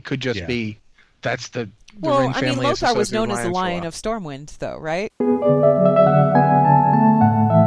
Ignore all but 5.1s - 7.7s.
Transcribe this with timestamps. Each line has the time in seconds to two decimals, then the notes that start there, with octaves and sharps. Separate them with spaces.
5.20 B3 G#4
5.42 D5
5.49 D3
5.63 E5
5.78 F#3
5.85 E5
5.96 E5
6.06 D3 F#5
6.35 B3 G#5
6.64 D3 A5
6.93 A3 A5
7.21 A2 F#5
7.50 E3 E5